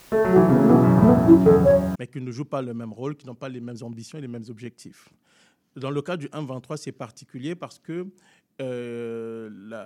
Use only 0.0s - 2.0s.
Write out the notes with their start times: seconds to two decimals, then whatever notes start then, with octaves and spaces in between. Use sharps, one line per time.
0.12 A3 A4
0.24 F#3
0.32 F#4
0.36 E3
0.49 C#3 F#3 B3
0.59 F#3 A3
0.69 B2 E3 B3
0.84 F#2 B2
0.98 E2 A2 A3
1.08 B3
1.12 F#2
1.27 F#2 E4
1.46 E2 A4
1.60 E2
1.65 F#2 C#5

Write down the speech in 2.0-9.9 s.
mais qui ne jouent pas le même rôle, qui n'ont pas les mêmes ambitions et les mêmes objectifs. Dans le cas du 1-23, c'est particulier parce que euh,